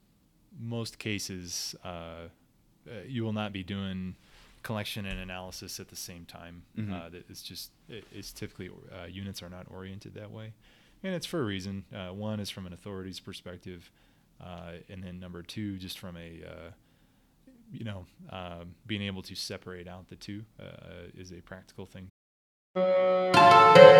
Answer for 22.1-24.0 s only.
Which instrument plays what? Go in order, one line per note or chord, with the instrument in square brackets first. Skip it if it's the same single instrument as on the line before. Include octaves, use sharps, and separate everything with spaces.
[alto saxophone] F#3
[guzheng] F4 A5
A4
[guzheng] F#3 [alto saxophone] C5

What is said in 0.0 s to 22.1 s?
most cases, uh, uh, you will not be doing collection and analysis at the same time. Mhm. Uh, it's just it, it's typically uh, units are not oriented that way, and it's for a reason. Uh, one is from an authority's perspective, uh, and then number two, just from a uh, you know um, being able to separate out the two uh, is a practical thing